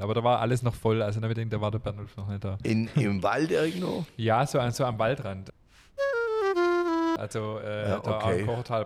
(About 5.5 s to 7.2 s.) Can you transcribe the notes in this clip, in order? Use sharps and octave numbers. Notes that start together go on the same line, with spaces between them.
C#5
A#4
A4
G4
F4
F4
E4